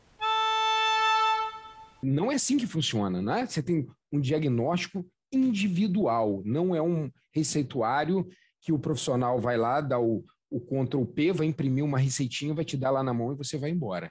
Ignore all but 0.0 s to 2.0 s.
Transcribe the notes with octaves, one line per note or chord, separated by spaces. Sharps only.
A4 A5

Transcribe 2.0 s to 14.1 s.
não é assim que funciona, né? Você tem um diagnóstico individual, não é um receituário que o profissional vai lá, dá o, o Ctrl P, vai imprimir uma receitinha, vai te dar lá na mão e você vai embora.